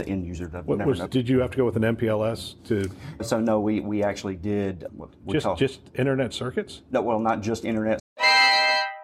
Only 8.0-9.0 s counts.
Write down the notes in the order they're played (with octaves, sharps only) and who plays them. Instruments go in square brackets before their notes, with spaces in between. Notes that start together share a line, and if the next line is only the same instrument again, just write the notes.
[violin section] D#5 G5 B5 E6 G6 C7